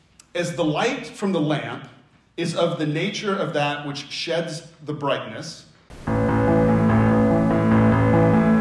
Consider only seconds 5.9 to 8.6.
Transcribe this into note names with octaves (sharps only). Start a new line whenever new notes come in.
A1
A1
E3
A2
A1
A1
E3
A2
A1
A1
E3
A2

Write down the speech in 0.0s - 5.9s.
As the light from the lamp is of the nature of that which sheds the brightness,